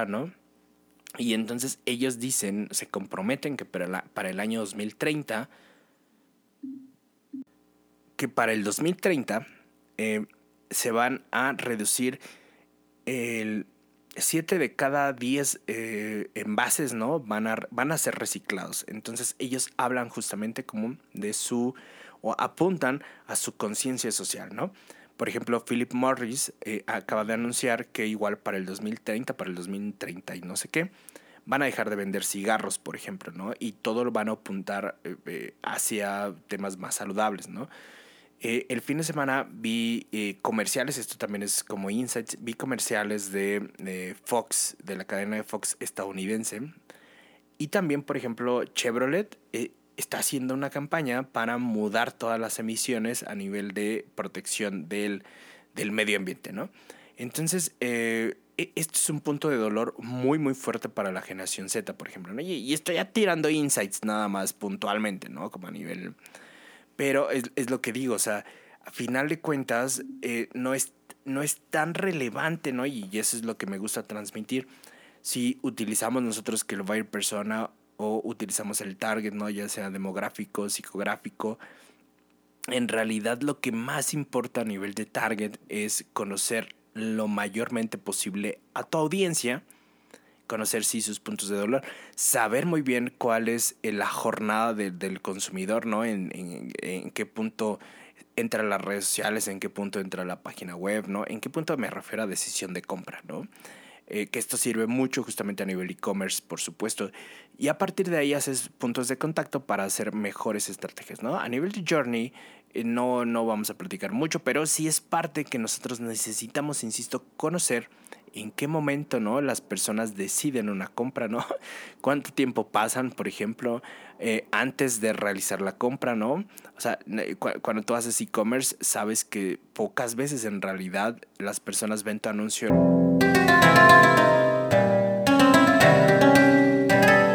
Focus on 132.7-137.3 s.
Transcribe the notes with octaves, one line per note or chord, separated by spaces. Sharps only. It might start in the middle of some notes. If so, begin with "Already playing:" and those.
Already playing: F2 C3 E3 G3
G4
F#4
F4
C3 E3 A3 E4
F4
F4
E4
D#4
A#2 G3
C#4
C4
E4
F4
C3 D#3 G3 F#4
G4
C#4
G4
B2 G3 G4
G#4
A4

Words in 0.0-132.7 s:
¿no? Y entonces ellos dicen, se comprometen que para, para el año 2030, que para el 2030 eh, se van a reducir el 7 de cada 10 eh, envases, ¿no? Van a, van a ser reciclados. Entonces ellos hablan justamente como de su, o apuntan a su conciencia social, ¿no? Por ejemplo, Philip Morris eh, acaba de anunciar que igual para el 2030, para el 2030 y no sé qué, van a dejar de vender cigarros, por ejemplo, ¿no? Y todo lo van a apuntar eh, eh, hacia temas más saludables, ¿no? El fin de semana vi comerciales, esto también es como insights, vi comerciales de Fox, de la cadena de Fox estadounidense. Y también, por ejemplo, Chevrolet está haciendo una campaña para mudar todas las emisiones a nivel de protección del, del medio ambiente, ¿no? Entonces, este es un punto de dolor muy, muy fuerte para la generación Z, por ejemplo. ¿no? Y, estoy ya tirando insights nada más puntualmente, ¿no? Como a nivel... Pero es, es lo que digo, o sea, a final de cuentas, eh, no, es, no es tan relevante, ¿no? Y, eso es lo que me gusta transmitir. Si utilizamos nosotros que lo va persona o utilizamos el target, ¿no? Ya sea demográfico, psicográfico. En realidad lo que más importa a nivel de target es conocer lo mayormente posible a tu audiencia, conocer sí sus puntos de dolor, saber muy bien cuál es eh, la jornada del consumidor, ¿no? En, en, qué punto entra las redes sociales, en qué punto entra la página web, ¿no? En qué punto me refiero a decisión de compra, ¿no? Eh, que esto sirve mucho justamente a nivel e-commerce, por supuesto. Y a partir de ahí haces puntos de contacto para hacer mejores estrategias, ¿no? A nivel de journey, no, no vamos a platicar mucho, pero sí es parte que nosotros necesitamos, insisto, conocer en qué momento, ¿no? Las personas deciden una compra, ¿no? ¿Cuánto tiempo pasan, por ejemplo, eh, antes de realizar la compra, ¿no? O sea, cuando tú haces e-commerce, sabes que pocas veces en realidad las personas ven tu anuncio,